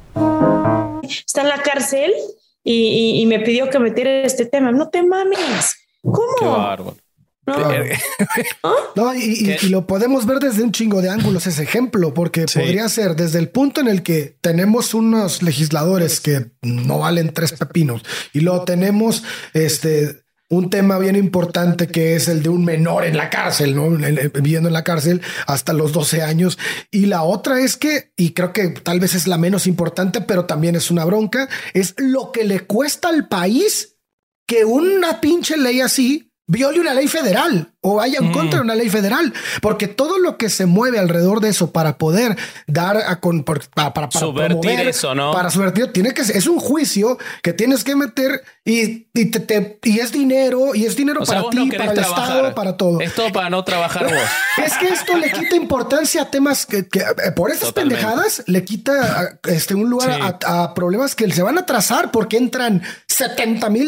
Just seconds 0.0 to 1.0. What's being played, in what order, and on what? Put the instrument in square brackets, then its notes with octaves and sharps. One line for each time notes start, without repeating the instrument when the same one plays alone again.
[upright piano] A2 [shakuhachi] D#4
[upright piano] E3 G#3 C4
A2